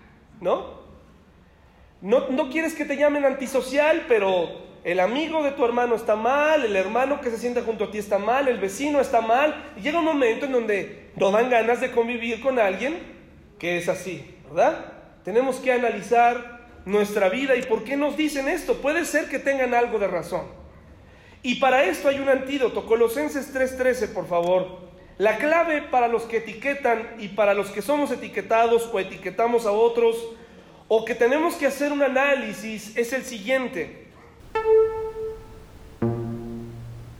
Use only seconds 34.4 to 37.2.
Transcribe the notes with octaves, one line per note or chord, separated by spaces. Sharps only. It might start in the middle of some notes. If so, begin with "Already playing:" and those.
A4
A#2